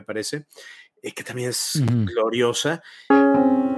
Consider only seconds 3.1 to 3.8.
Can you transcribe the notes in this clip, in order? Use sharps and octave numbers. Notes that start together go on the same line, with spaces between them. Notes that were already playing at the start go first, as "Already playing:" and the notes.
Already playing: C#4 G#4 C#5 G#5
C4